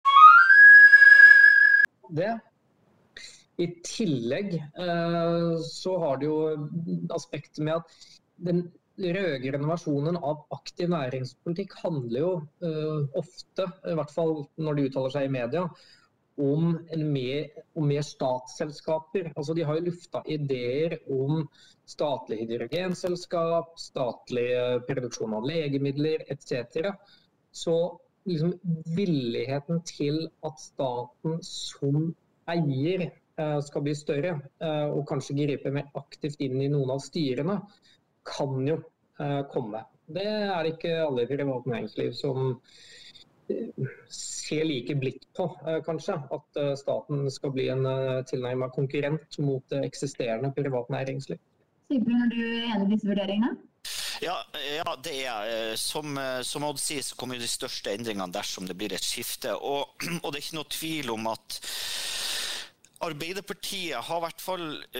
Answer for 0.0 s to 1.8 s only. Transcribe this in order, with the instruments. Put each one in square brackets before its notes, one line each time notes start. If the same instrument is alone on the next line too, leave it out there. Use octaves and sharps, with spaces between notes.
[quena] C#6
D#6
F6
G6
G#6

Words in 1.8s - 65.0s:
det. I tillegg eh, så har det jo aspektet med at den rød-grønne versjonen av aktiv næringspolitikk handler jo uh, ofte, i hvert fall når de uttaler seg i media, om, mer, om mer statsselskaper. Altså, de har jo lufta ideer om statlig hydrogenselskap, statlig eh, produksjon av legemidler etc. Så liksom, villigheten til at staten som eier eh, skal bli større, eh, og kanskje gripe mer aktivt inn i noen av styrene, kan jo komme. Det er ikke alle i privat næringsliv som ser like blidt på, eh, kanskje. At eh, staten skal bli en eh, tilnærmet konkurrent mot eksisterende privat næringsliv. Sigbjørn, er du enig i disse vurderingene? Ja, ja, det er Som, som Odd sier, så kommer de største endringene dersom det blir et skifte. Og, og det er ikke noe tvil om at Arbeiderpartiet har i hvert fall